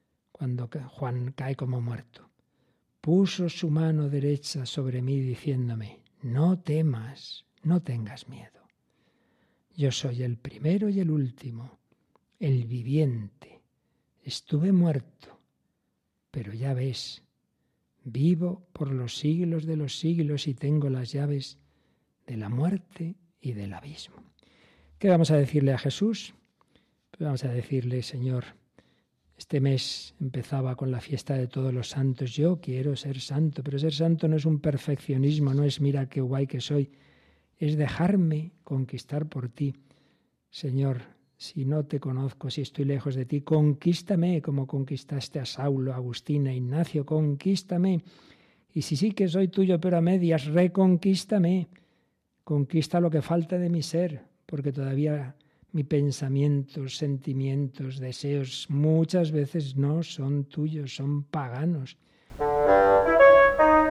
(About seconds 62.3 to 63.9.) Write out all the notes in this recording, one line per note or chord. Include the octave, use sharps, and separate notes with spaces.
D3
G2
E4
C#5
D#4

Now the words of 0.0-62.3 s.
cuando Juan cae como muerto. Puso su mano derecha sobre mí diciéndome, no temas, no tengas miedo. Yo soy el primero y el último, el viviente. Estuve muerto, pero ya ves, vivo por los siglos de los siglos y tengo las llaves de la muerte y del abismo. ¿Qué vamos a decirle a Jesús? Pues vamos a decirle, Señor, este mes empezaba con la fiesta de todos los santos. Yo quiero ser santo, pero ser santo no es un perfeccionismo, no es mira qué guay que soy, es dejarme conquistar por ti. Señor, si no te conozco, si estoy lejos de ti, conquístame como conquistaste a Saulo, Agustina, Ignacio, conquístame. Y si sí que soy tuyo, pero a medias, reconquístame. Conquista lo que falta de mi ser, porque todavía mis pensamientos, sentimientos, deseos, muchas veces no son tuyos, son paganos.